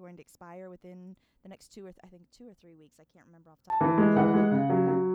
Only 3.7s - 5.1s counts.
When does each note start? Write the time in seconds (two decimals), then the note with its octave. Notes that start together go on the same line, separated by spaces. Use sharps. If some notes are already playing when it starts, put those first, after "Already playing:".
Already playing: A5
3.81 E3
3.98 G#3
4.16 E3 F#5
4.34 G#3
4.51 C#3
4.70 F#3
4.87 F#3